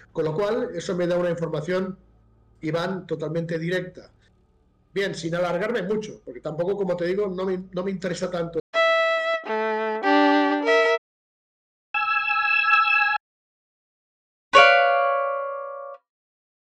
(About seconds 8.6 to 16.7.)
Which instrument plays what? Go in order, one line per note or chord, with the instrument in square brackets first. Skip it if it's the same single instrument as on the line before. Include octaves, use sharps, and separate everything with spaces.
[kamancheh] E5
A3
D4 G4
A#4 E5
[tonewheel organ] G#5 E6
[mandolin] B4 C#5 D5 F5